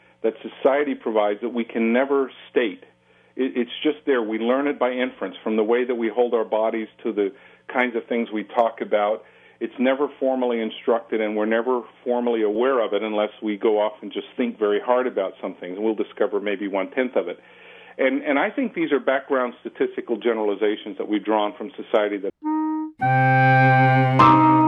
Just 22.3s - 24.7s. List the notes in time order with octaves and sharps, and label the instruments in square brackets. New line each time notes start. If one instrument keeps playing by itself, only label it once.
[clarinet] D#4
[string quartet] C3 [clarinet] G5
[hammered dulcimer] D#4 [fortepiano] C6 D6 E6